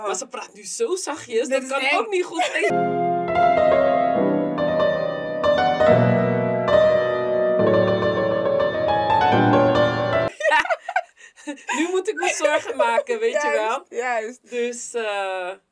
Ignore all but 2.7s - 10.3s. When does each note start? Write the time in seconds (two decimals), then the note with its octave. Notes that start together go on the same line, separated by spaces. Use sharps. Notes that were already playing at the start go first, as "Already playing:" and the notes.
Already playing: C3 F3 G#3 F5
3.28 E5
3.35 F5
3.43 E5
3.57 D#5
3.71 C#5
4.14 E3 G3 B3 D4
4.58 D5
4.68 D#5
4.80 D5
5.44 D5
5.58 F#5
5.80 D#5
5.86 B2 F#3 A#3 E5
6.68 D5
6.73 D#5
7.59 A2 F#3 A3 D5
7.67 C#5
7.74 D5
7.87 D5
8.02 D5
8.17 C#5
8.31 D5
8.45 C#5
8.60 D5
8.74 D#5
8.88 G#5
9.10 A5
9.21 F#5
9.32 A#2 G3 B3 D4 G5
9.53 C#5
9.75 D5
10.13 E5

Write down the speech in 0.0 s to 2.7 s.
maar ze praat nu zo zachtjes, Dit dat kan eng. ook niet goed.